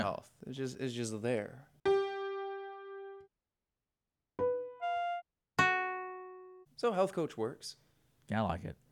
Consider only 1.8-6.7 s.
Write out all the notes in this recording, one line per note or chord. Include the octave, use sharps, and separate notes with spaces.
G4
B4
F5
F#4